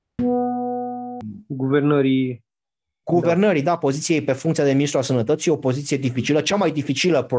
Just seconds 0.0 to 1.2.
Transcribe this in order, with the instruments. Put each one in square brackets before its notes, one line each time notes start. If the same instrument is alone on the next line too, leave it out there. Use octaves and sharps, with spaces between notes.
[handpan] B3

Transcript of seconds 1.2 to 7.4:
guvernării guvernării, da. da, poziției pe funcția de ministru al sănătății, o poziție dificilă, cea mai dificilă